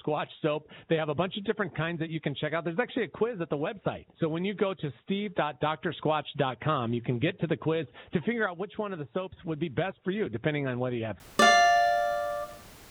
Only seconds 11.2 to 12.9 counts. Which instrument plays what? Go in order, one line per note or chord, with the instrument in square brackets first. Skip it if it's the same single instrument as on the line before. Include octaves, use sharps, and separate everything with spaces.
[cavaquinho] D5 F5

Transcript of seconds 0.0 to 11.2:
Squatch soap. They have a bunch of different kinds that you can check out. There's actually a quiz at the website. So when you go to steve.drsquatch.com, you can get to the quiz to figure out which one of the soaps would be best for you, depending on whether you have